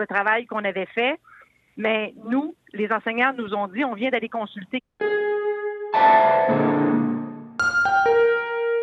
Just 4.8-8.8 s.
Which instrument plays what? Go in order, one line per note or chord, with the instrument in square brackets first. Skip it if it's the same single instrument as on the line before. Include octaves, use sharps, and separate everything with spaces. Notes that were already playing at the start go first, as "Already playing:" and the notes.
[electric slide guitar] G#4
B4 C5 D5 E5 F#5 A5
A#2 D3 G#3
[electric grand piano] F6
G5
A#4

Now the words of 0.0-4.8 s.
le travail qu'on avait fait, mais nous, les enseignants nous ont dit, on vient d'aller consulter